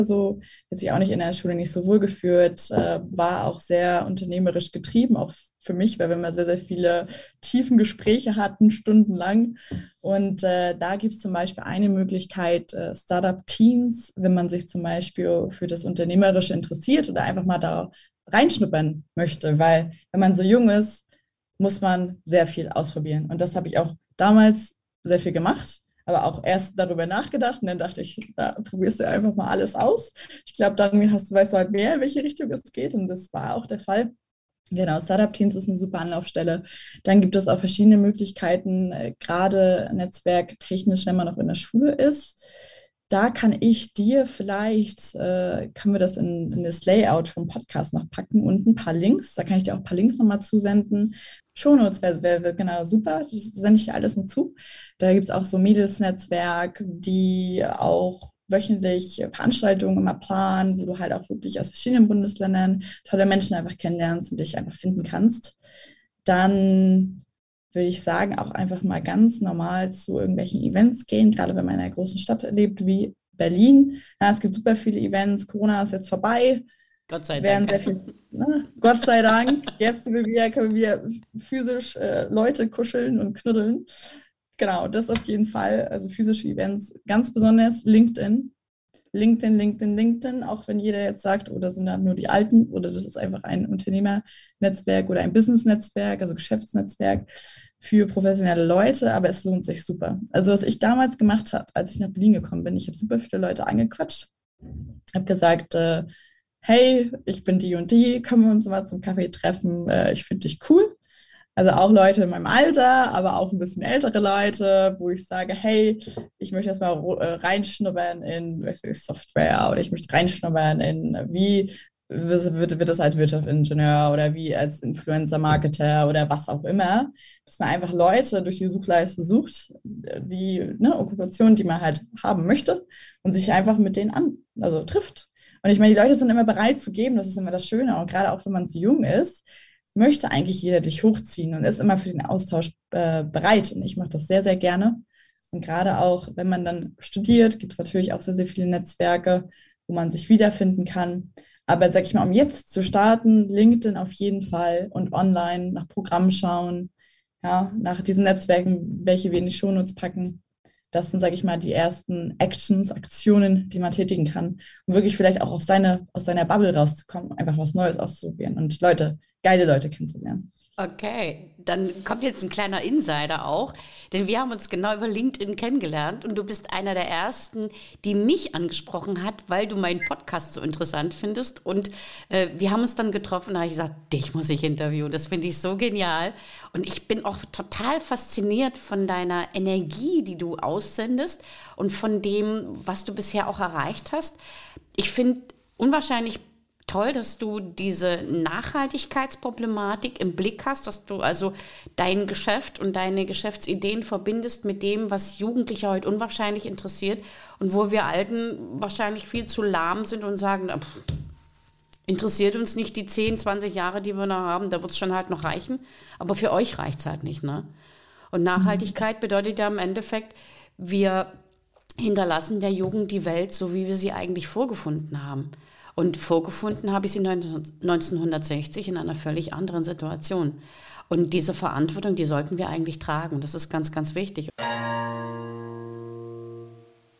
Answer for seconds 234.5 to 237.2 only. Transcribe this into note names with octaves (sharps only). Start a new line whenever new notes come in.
A#2 E4 G#5 A#5